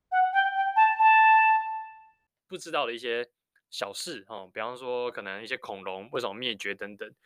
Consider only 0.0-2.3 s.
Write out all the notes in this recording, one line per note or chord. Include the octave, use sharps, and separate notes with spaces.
F#5
G5
G5
A5
A5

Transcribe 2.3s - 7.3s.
不知道的一些小事哦，比方说可能一些恐龙为什么灭绝等等，